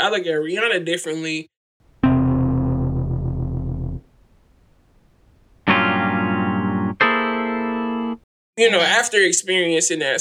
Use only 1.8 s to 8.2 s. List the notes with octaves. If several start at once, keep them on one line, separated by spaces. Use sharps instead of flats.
E1 C3 C4
G2 A#2 F#3 C#4 F4 G4
A#3 E4 G#4 A4 C5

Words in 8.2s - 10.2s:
You know, mm-hmm. after experiencing that.